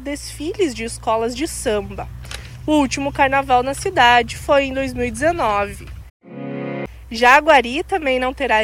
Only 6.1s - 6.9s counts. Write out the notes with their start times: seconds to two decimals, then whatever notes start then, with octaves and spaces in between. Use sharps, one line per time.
6.25 C#3 F3 G#3 B3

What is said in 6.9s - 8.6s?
Jaguari também não terá